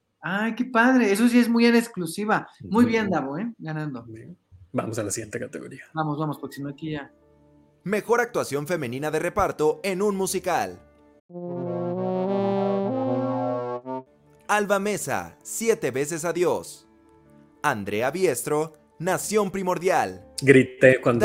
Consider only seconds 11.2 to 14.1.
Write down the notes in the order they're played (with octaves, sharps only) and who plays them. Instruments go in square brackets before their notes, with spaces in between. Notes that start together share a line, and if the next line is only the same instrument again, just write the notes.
[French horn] F3
[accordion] C#3
C3
B2
[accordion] B2 [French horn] F#3
[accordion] C3
[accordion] B2 [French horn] G3
[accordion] A#2
B2
B2
[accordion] A#2 [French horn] C4
[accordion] B2
C3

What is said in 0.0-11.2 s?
Ay, qué padre. Eso sí es muy en exclusiva. Muy bien, Davo, ¿eh? Ganando. Vamos a la siguiente categoría. Vamos, vamos, porque si no aquí ya. Mejor actuación femenina de reparto en un musical.